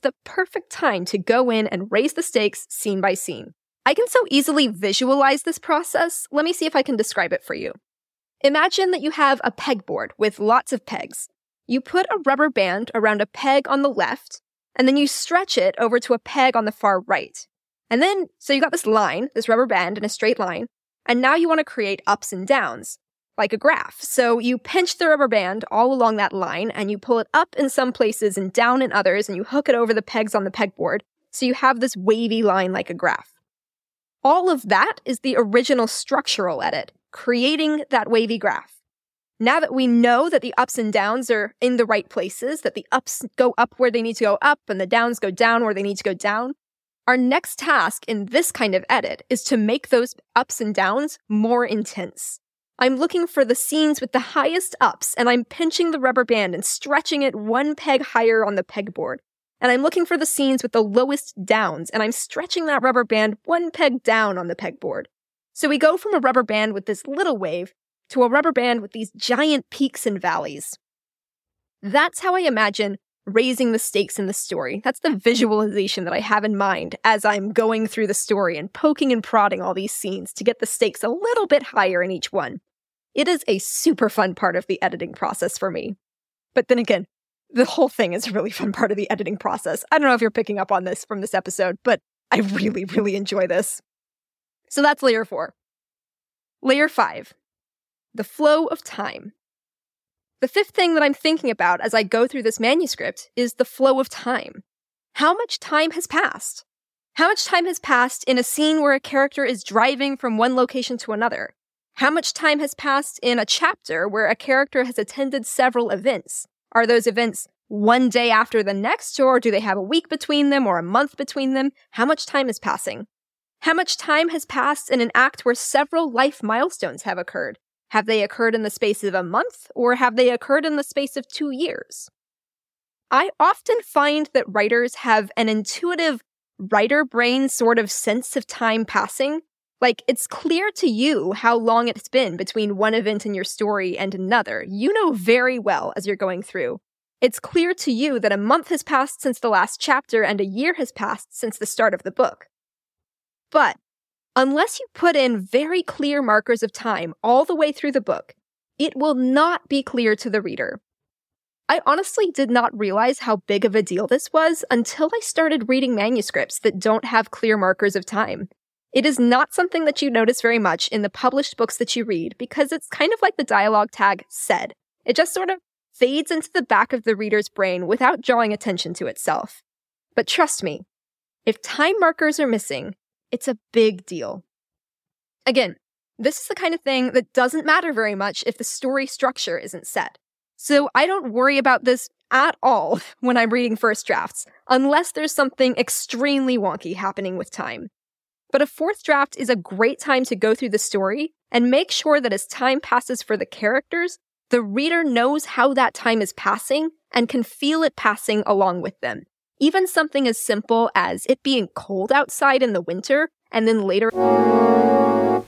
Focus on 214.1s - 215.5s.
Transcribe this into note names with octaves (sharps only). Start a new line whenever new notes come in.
A2 A#3 C#4 F#4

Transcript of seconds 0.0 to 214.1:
the perfect time to go in and raise the stakes scene by scene. I can so easily visualize this process. Let me see if I can describe it for you. Imagine that you have a pegboard with lots of pegs. You put a rubber band around a peg on the left, and then you stretch it over to a peg on the far right. And then, so you got this line, this rubber band in a straight line, and now you want to create ups and downs, like a graph. So you pinch the rubber band all along that line, and you pull it up in some places and down in others, and you hook it over the pegs on the pegboard, so you have this wavy line like a graph. All of that is the original structural edit, creating that wavy graph. Now that we know that the ups and downs are in the right places, that the ups go up where they need to go up and the downs go down where they need to go down, our next task in this kind of edit is to make those ups and downs more intense. I'm looking for the scenes with the highest ups and I'm pinching the rubber band and stretching it one peg higher on the pegboard and I'm looking for the scenes with the lowest downs, and I'm stretching that rubber band one peg down on the pegboard. So we go from a rubber band with this little wave to a rubber band with these giant peaks and valleys. That's how I imagine raising the stakes in the story. That's the visualization that I have in mind as I'm going through the story and poking and prodding all these scenes to get the stakes a little bit higher in each one. It is a super fun part of the editing process for me. But then again, the whole thing is a really fun part of the editing process. I don't know if you're picking up on this from this episode, but I really, really enjoy this. So that's layer four. Layer five, the flow of time. The fifth thing that I'm thinking about as I go through this manuscript is the flow of time. How much time has passed? How much time has passed in a scene where a character is driving from one location to another? How much time has passed in a chapter where a character has attended several events? Are those events one day after the next, or do they have a week between them or a month between them? How much time is passing? How much time has passed in an act where several life milestones have occurred? Have they occurred in the space of a month, or have they occurred in the space of two years? I often find that writers have an intuitive writer brain sort of sense of time passing like, it's clear to you how long it's been between one event in your story and another. You know very well as you're going through. It's clear to you that a month has passed since the last chapter and a year has passed since the start of the book. But unless you put in very clear markers of time all the way through the book, it will not be clear to the reader. I honestly did not realize how big of a deal this was until I started reading manuscripts that don't have clear markers of time. It is not something that you notice very much in the published books that you read because it's kind of like the dialogue tag said. It just sort of fades into the back of the reader's brain without drawing attention to itself. But trust me, if time markers are missing, it's a big deal. Again, this is the kind of thing that doesn't matter very much if the story structure isn't set. So I don't worry about this at all when I'm reading first drafts, unless there's something extremely wonky happening with time. But a fourth draft is a great time to go through the story and make sure that as time passes for the characters, the reader knows how that time is passing and can feel it passing along with them. Even something as simple as it being cold outside in the winter and then later